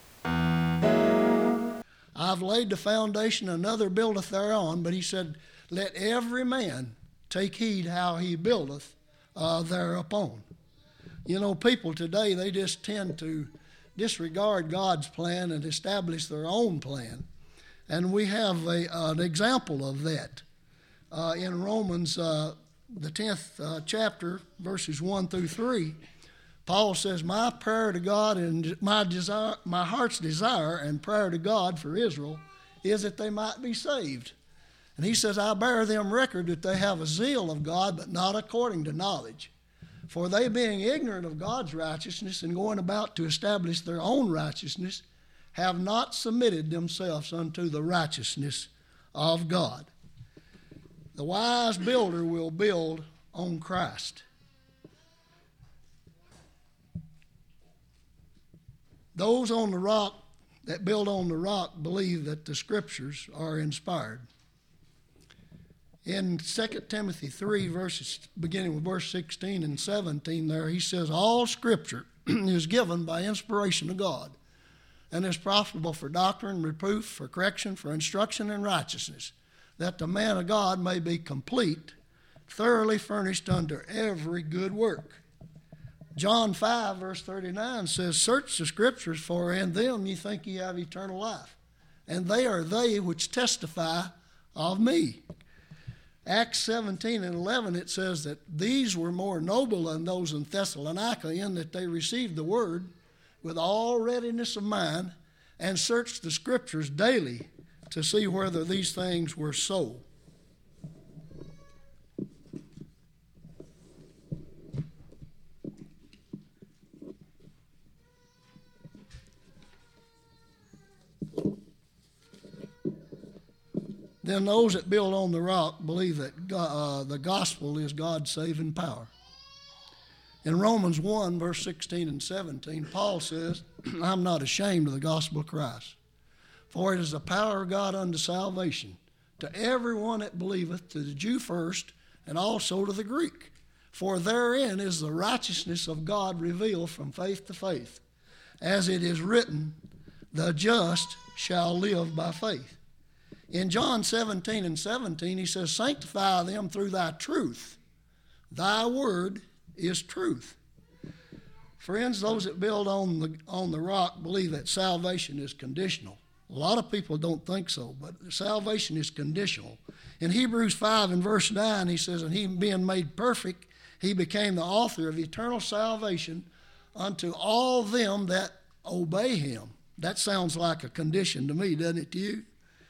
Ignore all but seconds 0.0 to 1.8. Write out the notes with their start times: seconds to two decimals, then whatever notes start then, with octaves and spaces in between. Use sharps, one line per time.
0.25 E2
0.82 F#3 G#3 A#3 E4